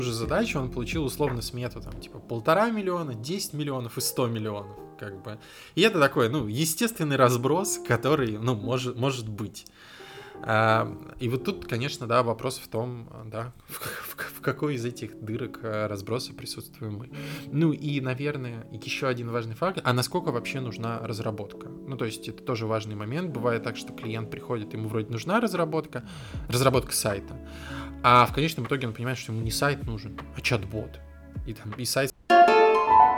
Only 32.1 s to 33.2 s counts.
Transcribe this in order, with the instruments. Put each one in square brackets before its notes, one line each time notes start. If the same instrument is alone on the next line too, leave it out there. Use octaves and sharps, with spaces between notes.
[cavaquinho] F4 C#5
A4 D#5
C6
[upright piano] A5 B5
F#5